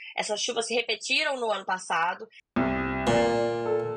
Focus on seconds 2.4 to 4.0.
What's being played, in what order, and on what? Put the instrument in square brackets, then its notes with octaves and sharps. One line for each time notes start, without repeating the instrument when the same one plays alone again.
[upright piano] C2
[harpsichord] A#2 [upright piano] D5
[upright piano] A4